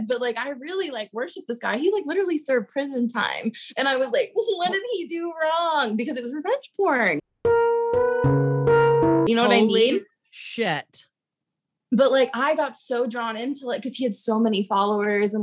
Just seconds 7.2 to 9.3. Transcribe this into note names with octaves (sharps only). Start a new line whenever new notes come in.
A#4
B4
C#3
A#4
E4